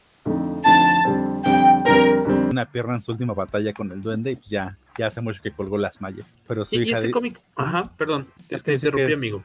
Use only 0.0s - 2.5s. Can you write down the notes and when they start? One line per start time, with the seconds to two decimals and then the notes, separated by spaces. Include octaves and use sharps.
0.25 F2 D3 F3 A3 D#4
0.65 F2 D3 F3 A3 D#4 A5
1.05 F2 D3 G3 C4
1.45 F2 D3 G3 C4 G5
1.85 F2 D3 G3 C4 A#4
2.25 F2 D3 G3 C4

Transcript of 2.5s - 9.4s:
una pierna en su última batalla con el duende y pues ya ya hace mucho que colgó las mallas. Pero su ¿Y, hija este cómic, ajá, perdón, es que interrumpí, amigo.